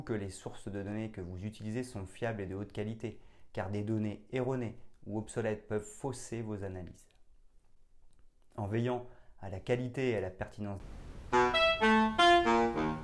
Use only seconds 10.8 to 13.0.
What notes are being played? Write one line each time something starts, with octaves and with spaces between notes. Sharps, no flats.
B2
E5
A3
F4
A#2
D#2